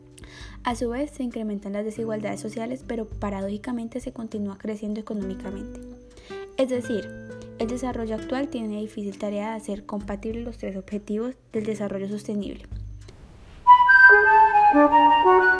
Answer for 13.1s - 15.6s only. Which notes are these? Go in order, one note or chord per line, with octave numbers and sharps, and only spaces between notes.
B5
G6
G#4
A5
G#5
D4
A#5
A#5
F#4
F#6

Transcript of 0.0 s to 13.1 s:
A su vez, se incrementan las desigualdades sociales, pero paradójicamente se continúa creciendo económicamente. Es decir, el desarrollo actual tiene difícil tarea de hacer compatibles los tres objetivos del desarrollo sostenible.